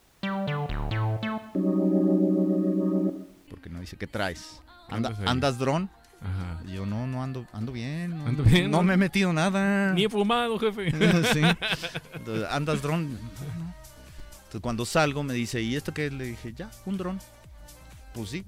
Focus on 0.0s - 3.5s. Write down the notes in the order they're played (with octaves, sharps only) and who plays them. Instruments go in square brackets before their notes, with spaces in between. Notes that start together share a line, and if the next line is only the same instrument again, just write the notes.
[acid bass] G3
D3
D1
A2
A3
[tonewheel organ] F#3 G3 C#4 D#4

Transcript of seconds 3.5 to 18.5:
Porque no dice, ¿qué traes? ¿Qué Anda- andas dron? Ajá. Yo, no, no ando, ando bien. No, Ando bien, no ¿no? me he metido nada. Ni he fumado, jefe. sí. Entonces, ¿Andas dron? No. Entonces, cuando salgo me dice, ¿y esto qué? es?" Le dije, ya, un dron. Pues sí,